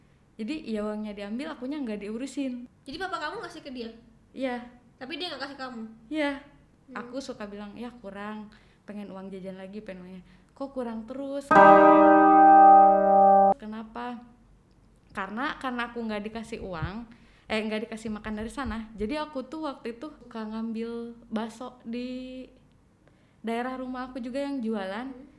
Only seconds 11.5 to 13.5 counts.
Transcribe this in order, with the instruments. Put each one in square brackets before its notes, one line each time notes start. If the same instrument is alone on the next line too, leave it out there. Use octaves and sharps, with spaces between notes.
[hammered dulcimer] G3 D#4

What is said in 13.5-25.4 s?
Kenapa? Karena karena aku nggak dikasih uang eh nggak dikasih makan dari sana jadi aku tuh waktu itu suka ngambil bakso di daerah rumah aku juga yang jualan.